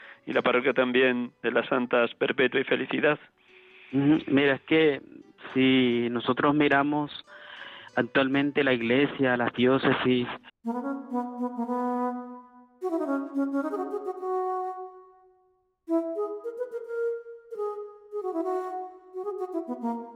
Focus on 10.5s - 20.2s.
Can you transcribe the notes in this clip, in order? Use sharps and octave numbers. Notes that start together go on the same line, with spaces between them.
A#3
B3
C#4
B3
B3
A#3
B3
F#4
E4
D#4
C#4
C#4
C#4
D#4
G#4
F#4
G#4
F#4
F#4
E4
G#4
A#4
B4
A#4
A#4
A#4
G#4
G#4
F#4
E4
F#4
F#4
G#4
F#4
E4
B3
A#3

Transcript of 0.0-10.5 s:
y la parroquia también de las Santas Perpetua y Felicidad? Mira, es que si nosotros miramos actualmente la iglesia, las diócesis,